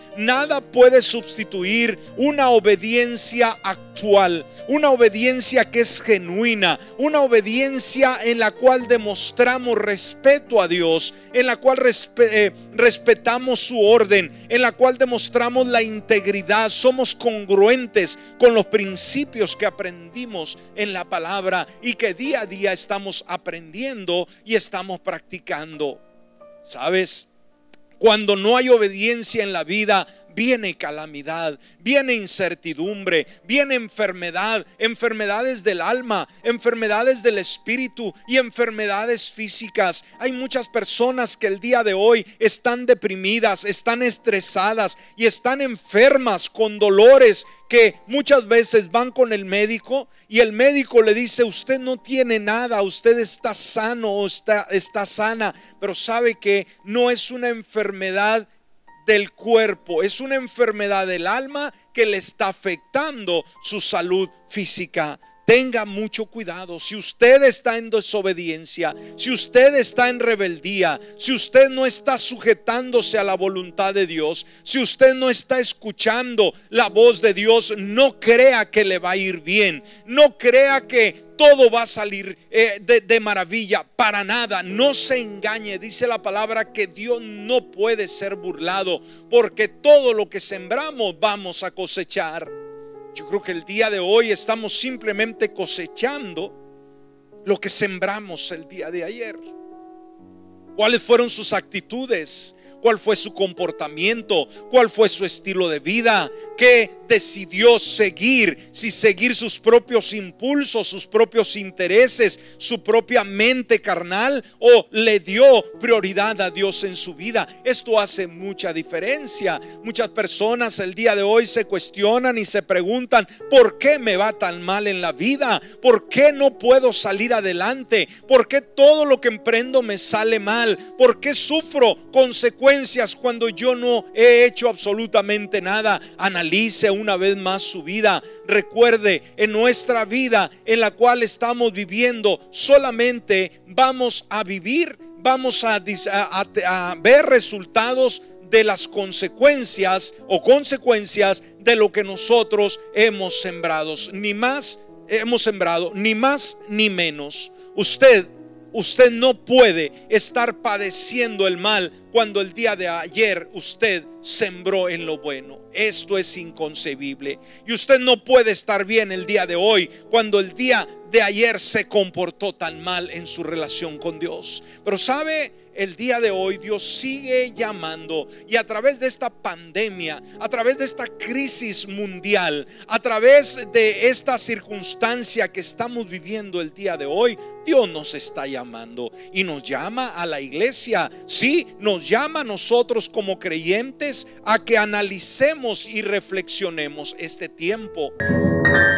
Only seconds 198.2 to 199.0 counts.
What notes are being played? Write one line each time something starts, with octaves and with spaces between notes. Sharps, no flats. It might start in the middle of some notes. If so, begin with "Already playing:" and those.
Already playing: F#1 G#6 A#6
E2
E2
F#1
A#6
G6 A6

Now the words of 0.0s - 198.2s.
Nada puede sustituir una obediencia actual, una obediencia que es genuina, una obediencia en la cual demostramos respeto a Dios, en la cual eh, respetamos su orden, en la cual demostramos la integridad, somos congruentes con los principios que aprendimos en la palabra y que día a día estamos aprendiendo y estamos practicando. ¿Sabes? Cuando no hay obediencia en la vida, viene calamidad, viene incertidumbre, viene enfermedad, enfermedades del alma, enfermedades del espíritu y enfermedades físicas. Hay muchas personas que el día de hoy están deprimidas, están estresadas y están enfermas con dolores que muchas veces van con el médico y el médico le dice, usted no tiene nada, usted está sano, está, está sana, pero sabe que no es una enfermedad del cuerpo, es una enfermedad del alma que le está afectando su salud física. Tenga mucho cuidado. Si usted está en desobediencia, si usted está en rebeldía, si usted no está sujetándose a la voluntad de Dios, si usted no está escuchando la voz de Dios, no crea que le va a ir bien. No crea que todo va a salir eh, de, de maravilla. Para nada. No se engañe. Dice la palabra que Dios no puede ser burlado porque todo lo que sembramos vamos a cosechar. Yo creo que el día de hoy estamos simplemente cosechando lo que sembramos el día de ayer. ¿Cuáles fueron sus actitudes? ¿Cuál fue su comportamiento? ¿Cuál fue su estilo de vida? ¿Qué decidió seguir? Si seguir sus propios impulsos, sus propios intereses, su propia mente carnal o le dio prioridad a Dios en su vida. Esto hace mucha diferencia. Muchas personas el día de hoy se cuestionan y se preguntan, ¿por qué me va tan mal en la vida? ¿Por qué no puedo salir adelante? ¿Por qué todo lo que emprendo me sale mal? ¿Por qué sufro consecuencias cuando yo no he hecho absolutamente nada? Analice una vez más su vida. Recuerde, en nuestra vida en la cual estamos viviendo, solamente vamos a vivir, vamos a, a, ver resultados de las consecuencias o consecuencias de lo que nosotros hemos sembrado. Ni más hemos sembrado, ni más ni menos. Usted Usted no puede estar padeciendo el mal cuando el día de ayer usted sembró en lo bueno. Esto es inconcebible. Y usted no puede estar bien el día de hoy cuando el día de ayer se comportó tan mal en su relación con Dios. Pero sabe, el día de hoy Dios sigue llamando y a través de esta pandemia, a través de esta crisis mundial, a través de esta circunstancia que estamos viviendo el día de hoy, Dios nos está llamando y nos llama a la iglesia. Sí, nos llama a nosotros como creyentes a que analicemos y reflexionemos este tiempo